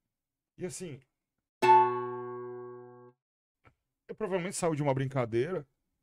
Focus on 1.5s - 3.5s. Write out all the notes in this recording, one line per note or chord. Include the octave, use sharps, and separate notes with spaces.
B2 F#4 A5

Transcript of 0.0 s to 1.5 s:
E assim,